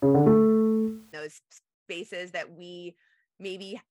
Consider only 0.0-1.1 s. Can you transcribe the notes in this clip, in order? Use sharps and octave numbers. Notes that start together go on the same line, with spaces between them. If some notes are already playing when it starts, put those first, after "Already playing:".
C#3
D3
A3